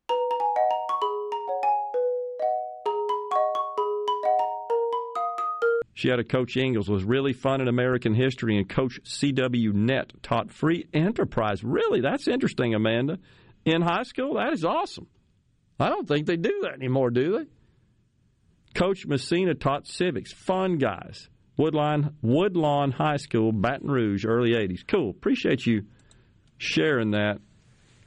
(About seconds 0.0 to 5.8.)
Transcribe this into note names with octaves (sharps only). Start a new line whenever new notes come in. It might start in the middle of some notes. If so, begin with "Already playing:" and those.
B4 A#5
A#5
G#5
D#5 F#5
A#5
C#6
G#4 B5
A#5
C#5 F#5
G#5
B4
D#5 F#5
G#4 A#5
B5
D#5 F#5 C#6
C#6
G#4 B5
B5
D#5 F#5
A#5
A#4 A#5
B5
F5 D#6
D#6
A#4 F6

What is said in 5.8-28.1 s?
She had a Coach Ingalls was really fun in American history, and Coach C.W. Net taught free enterprise. Really, that's interesting, Amanda. In high school, that is awesome. I don't think they do that anymore, do they? Coach Messina taught civics. Fun guys. Woodlawn Woodlawn High School, Baton Rouge, early 80s. Cool. Appreciate you sharing that.